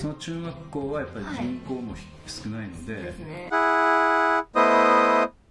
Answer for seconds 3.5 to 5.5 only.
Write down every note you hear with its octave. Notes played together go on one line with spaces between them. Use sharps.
E4 G#4 F#5
A3 B3 E4 C5 D#5 D#6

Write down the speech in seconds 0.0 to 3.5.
その中学校はやっぱり人口もひ少ないので,、ね。